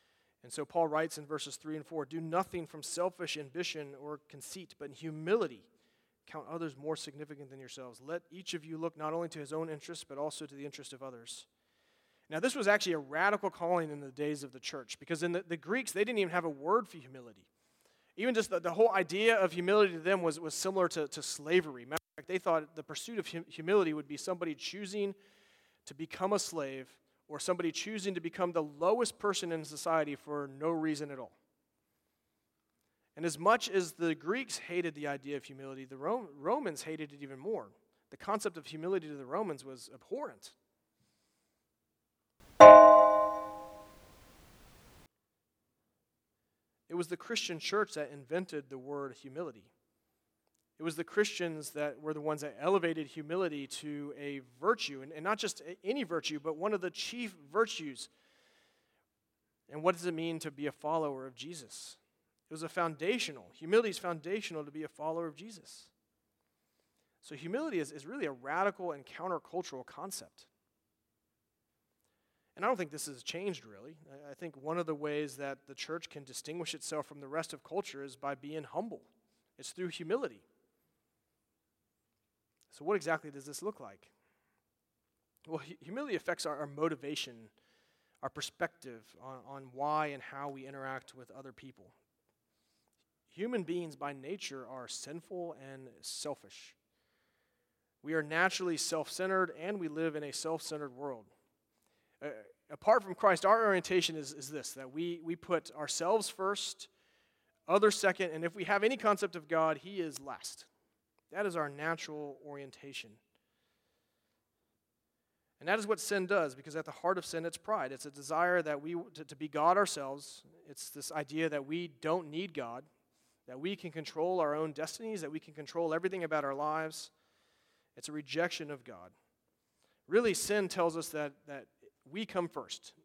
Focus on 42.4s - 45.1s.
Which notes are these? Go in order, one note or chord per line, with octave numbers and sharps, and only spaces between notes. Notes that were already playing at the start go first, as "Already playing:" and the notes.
D#4 C5 D#5 E5 G#5 C6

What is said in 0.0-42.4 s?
And so Paul writes in verses 3 and 4 Do nothing from selfish ambition or conceit, but in humility count others more significant than yourselves. Let each of you look not only to his own interests, but also to the interest of others. Now, this was actually a radical calling in the days of the church because in the, the Greeks, they didn't even have a word for humility. Even just the, the whole idea of humility to them was, was similar to, to slavery. Matter of fact, they thought the pursuit of hum- humility would be somebody choosing to become a slave or somebody choosing to become the lowest person in society for no reason at all. And as much as the Greeks hated the idea of humility, the Romans hated it even more. The concept of humility to the Romans was abhorrent.